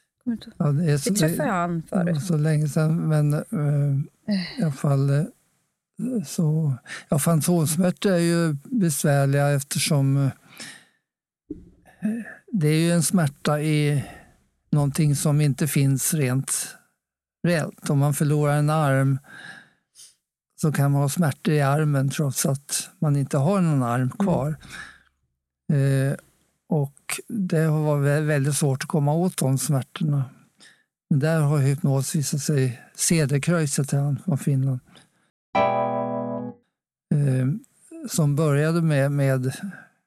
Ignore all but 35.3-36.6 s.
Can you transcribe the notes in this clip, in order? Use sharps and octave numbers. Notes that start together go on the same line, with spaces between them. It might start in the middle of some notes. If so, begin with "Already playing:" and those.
B2 G#3 D5 E5 G5 B5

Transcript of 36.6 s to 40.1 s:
eh, som började med, med